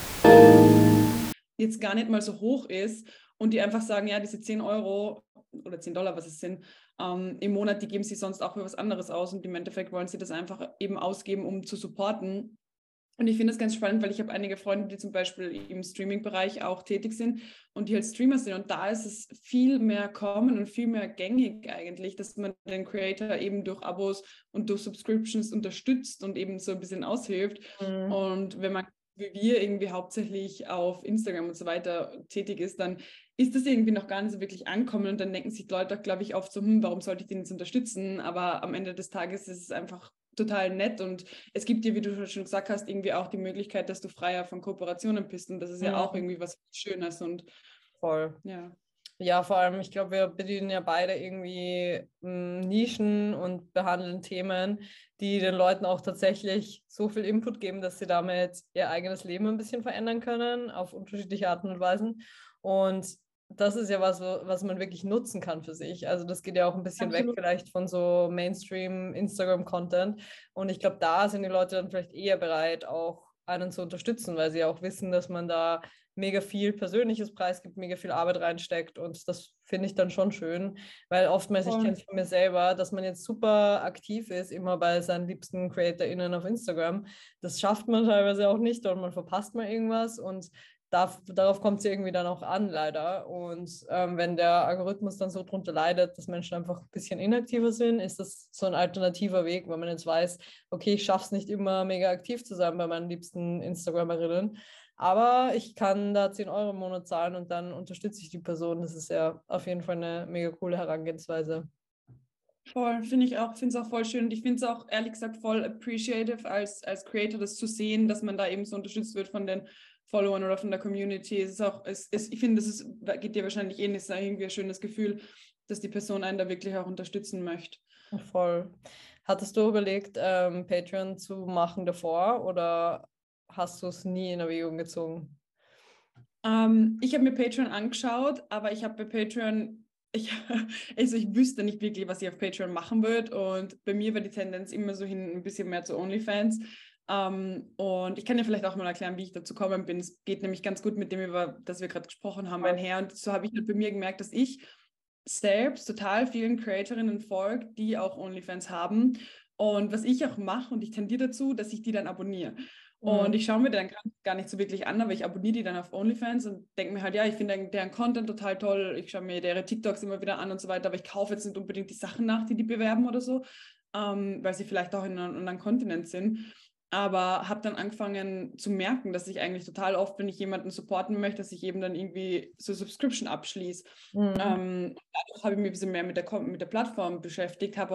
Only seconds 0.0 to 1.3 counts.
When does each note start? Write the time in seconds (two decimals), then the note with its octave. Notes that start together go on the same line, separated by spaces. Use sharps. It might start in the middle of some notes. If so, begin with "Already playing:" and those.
0.24 A2 E3 G#3 A#3 D#4 A5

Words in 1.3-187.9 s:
jetzt gar nicht mal so hoch ist und die einfach sagen, ja, diese 10 Euro oder 10 Dollar, was es sind, ähm, im Monat, die geben sie sonst auch für was anderes aus und im Endeffekt wollen sie das einfach eben ausgeben, um zu supporten. Und ich finde das ganz spannend, weil ich habe einige Freunde, die zum Beispiel im Streaming-Bereich auch tätig sind und die halt Streamer sind. Und da ist es viel mehr kommen und viel mehr gängig eigentlich, dass man den Creator eben durch Abos und durch Subscriptions unterstützt und eben so ein bisschen aushilft. Mhm. Und wenn man wie wir irgendwie hauptsächlich auf Instagram und so weiter tätig ist, dann ist das irgendwie noch gar nicht so wirklich ankommen und dann denken sich Leute, glaube ich, oft so, hm, warum sollte ich den jetzt unterstützen? Aber am Ende des Tages ist es einfach total nett und es gibt dir, wie du schon gesagt hast, irgendwie auch die Möglichkeit, dass du freier von Kooperationen bist und das ist ja, ja auch irgendwie was Schönes und voll. Ja. Ja, vor allem, ich glaube, wir bedienen ja beide irgendwie m, hm, Nischen und behandeln Themen, die den Leuten auch tatsächlich so viel Input geben, dass sie damit ihr eigenes Leben ein bisschen verändern können, auf unterschiedliche Arten und Weisen. Und das ist ja was, was man wirklich nutzen kann für sich. Also das geht ja auch ein bisschen Absolut. weg vielleicht von so Mainstream Instagram-Content. Und ich glaube, da sind die Leute dann vielleicht eher bereit, auch einen zu unterstützen, weil sie auch wissen, dass man da mega viel persönliches Preis gibt, mega viel Arbeit reinsteckt und das finde ich dann schon schön, weil oftmals, ich kenne es von mir selber, dass man jetzt super aktiv ist, immer bei seinen liebsten CreatorInnen auf Instagram. Das schafft man teilweise auch nicht und man verpasst mal irgendwas und darf, darauf kommt es irgendwie dann auch an, leider. Und ähm, wenn der Algorithmus dann so drunter leidet, dass Menschen einfach ein bisschen inaktiver sind, ist das so ein alternativer Weg, weil man jetzt weiß, okay, ich schaffe es nicht immer mega aktiv zu sein bei meinen liebsten Instagramerinnen. Aber ich kann da 10 Euro im Monat zahlen und dann unterstütze ich die Person. Das ist ja auf jeden Fall eine mega coole Herangehensweise. Voll, finde ich auch, finde es auch voll schön. Und ich finde es auch ehrlich gesagt voll appreciative als, als Creator, das zu sehen, dass man da eben so unterstützt wird von den Followern oder von der Community. Es ist auch, es, es, ich finde, das geht dir wahrscheinlich ähnlich, es ist irgendwie ein schönes Gefühl, dass die Person einen da wirklich auch unterstützen möchte. Voll. Hattest du überlegt, ähm, Patreon zu machen davor oder hast du es nie in Erwägung gezogen? Ähm, ich habe mir Patreon angeschaut, aber ich habe bei Patreon, ich, also ich wüsste nicht wirklich, was ich auf Patreon machen würde. Und bei mir war die Tendenz immer so hin ein bisschen mehr zu OnlyFans. Ähm, und ich kann dir vielleicht auch mal erklären, wie ich dazu gekommen bin. Es geht nämlich ganz gut mit dem, über das wir gerade gesprochen haben, einher. Und so habe ich halt bei mir gemerkt, dass ich selbst total vielen Creatorinnen folge, die auch OnlyFans haben. Und was ich auch mache, und ich tendiere dazu, dass ich die dann abonniere. Und mhm. ich schaue mir dann gar nicht so wirklich an, aber ich abonniere die dann auf OnlyFans und denke mir halt, ja, ich finde deren Content total toll. Ich schaue mir deren TikToks immer wieder an und so weiter, aber ich kaufe jetzt nicht unbedingt die Sachen nach, die die bewerben oder so, ähm, weil sie vielleicht auch in einem anderen Kontinent sind. Aber habe dann angefangen zu merken, dass ich eigentlich total oft, wenn ich jemanden supporten möchte, dass ich eben dann irgendwie so Subscription abschließe. Mhm. Ähm, dadurch habe ich mich ein bisschen mehr mit der, mit der Plattform beschäftigt, habe